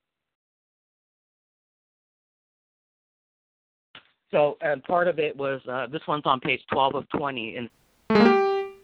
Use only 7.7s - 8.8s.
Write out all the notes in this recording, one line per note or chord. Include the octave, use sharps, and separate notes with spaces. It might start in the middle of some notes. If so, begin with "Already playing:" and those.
A3
G#3
A#3
G4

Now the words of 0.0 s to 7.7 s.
So, and part of it was uh, this one's on page 12 of 20 and